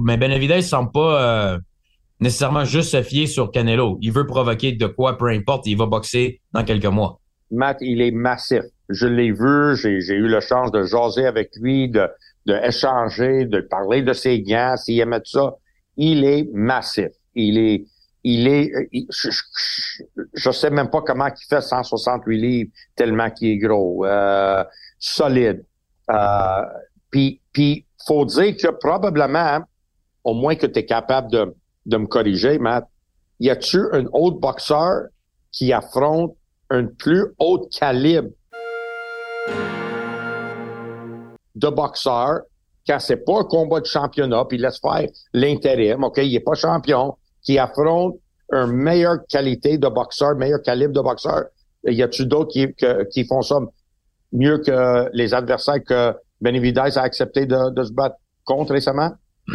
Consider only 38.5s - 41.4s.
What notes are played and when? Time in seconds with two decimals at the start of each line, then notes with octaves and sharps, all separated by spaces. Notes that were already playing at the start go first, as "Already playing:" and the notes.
38.53 A#4 F5 F6
39.47 A1 A#2 G#3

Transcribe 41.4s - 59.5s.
de boxeur quand c'est pas un combat de championnat, puis laisse faire l'intérim, OK, il est pas champion, qui affronte un meilleure qualité de boxeur, meilleur calibre de boxeur? Y a-tu d'autres qui, qui font ça mieux que les adversaires que Benavidez a accepté de, de se battre contre récemment?